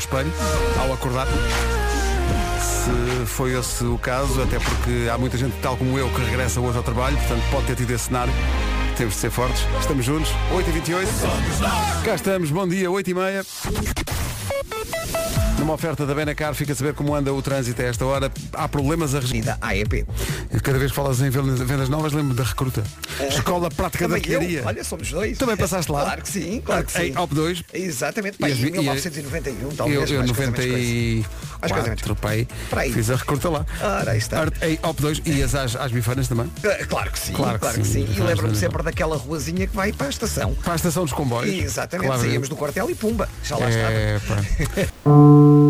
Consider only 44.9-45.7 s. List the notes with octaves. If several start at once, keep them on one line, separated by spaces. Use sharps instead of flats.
D3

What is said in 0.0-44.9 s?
espelho ao acordar. Se foi esse o caso, até porque há muita gente, tal como eu, que regressa hoje ao trabalho, portanto pode ter tido esse cenário. Temos de ser fortes. Estamos juntos, 8h28. Cá estamos, bom dia, 8h30. Numa oferta da Benacar, fica a saber como anda o trânsito a esta hora. Há problemas a regir. Da AEP. Cada vez que falas em vendas novas, lembro da recruta. Escola Prática da. Artilharia. Olha, somos dois. Também passaste lá? Claro que sim, claro que sim. Em OP 2. Exatamente. E Pai, as em vi- e a- 1991, talvez. Eu, eu mais coisa, coisa, menos 94, pai, fiz a recruta lá. Ora, aí está. Art- OP 2 e as às, às bifanas também. Ah, Claro que sim, Claro claro, que que, sim. sim. E lembro-me sempre daquela ruazinha que vai para a estação. Para a estação dos comboios. Exatamente, Claro. saímos do quartel e pumba, já lá É, estava.